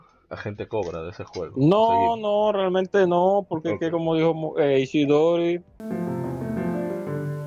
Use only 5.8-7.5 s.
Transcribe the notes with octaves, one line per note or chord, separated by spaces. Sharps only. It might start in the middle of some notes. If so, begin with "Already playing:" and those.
Already playing: A3
F3
C3
E2
A3
F3
D4
G3
D3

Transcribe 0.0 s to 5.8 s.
a gente cobra de ese juego. No, no, realmente no, porque es que como dijo eh, Isidori,